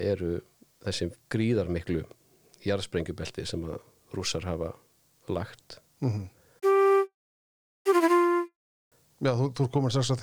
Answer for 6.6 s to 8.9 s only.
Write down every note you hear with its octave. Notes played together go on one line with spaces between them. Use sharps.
G4
G4
F4
E4
F4